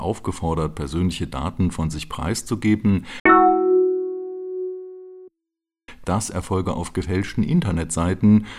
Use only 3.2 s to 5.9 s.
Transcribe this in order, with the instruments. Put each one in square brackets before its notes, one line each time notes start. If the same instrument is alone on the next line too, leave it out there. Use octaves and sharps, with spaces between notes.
[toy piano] E4 E6 [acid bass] F#4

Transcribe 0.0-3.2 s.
aufgefordert, persönliche Daten von sich preiszugeben.